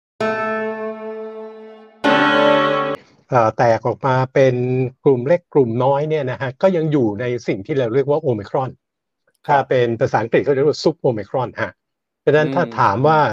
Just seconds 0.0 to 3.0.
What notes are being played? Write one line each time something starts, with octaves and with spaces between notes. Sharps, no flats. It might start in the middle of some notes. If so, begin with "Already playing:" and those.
A3
D3 A3 C#4 D4 G4